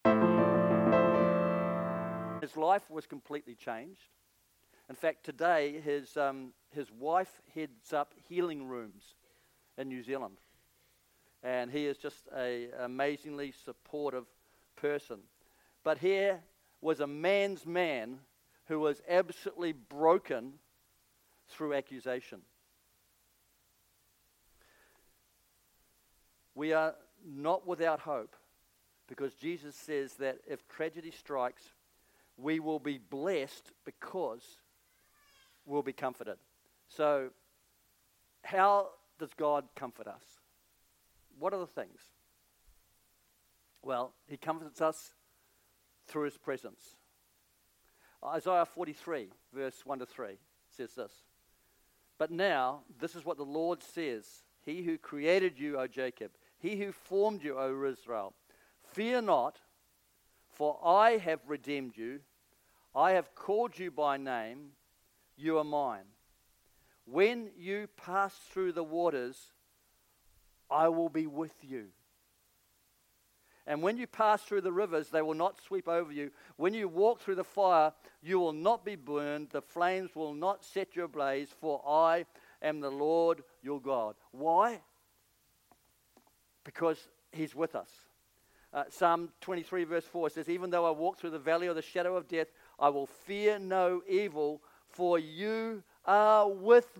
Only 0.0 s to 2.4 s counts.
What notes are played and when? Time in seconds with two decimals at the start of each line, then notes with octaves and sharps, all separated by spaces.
0.05 A2 C5 E5
0.21 F3 C5
0.38 A2 D5
0.54 F3 D5
0.71 A2
0.86 A2
0.92 C5 E5
1.03 F3
1.14 D5
1.19 F3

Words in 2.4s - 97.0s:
his life was completely changed. In fact, today his, um, his wife heads up healing rooms in New Zealand. And he is just an amazingly supportive person. But here was a man's man who was absolutely broken through accusation. We are not without hope because Jesus says that if tragedy strikes, we will be blessed because we'll be comforted. So, how does God comfort us? What are the things? Well, He comforts us through His presence. Isaiah 43, verse 1 to 3, says this But now, this is what the Lord says He who created you, O Jacob, he who formed you, O Israel, fear not, for I have redeemed you. I have called you by name. You are mine. When you pass through the waters, I will be with you. And when you pass through the rivers, they will not sweep over you. When you walk through the fire, you will not be burned. The flames will not set you ablaze, for I am the Lord your God. Why? Because he's with us. Uh, Psalm 23, verse 4 says, Even though I walk through the valley of the shadow of death, I will fear no evil, for you are with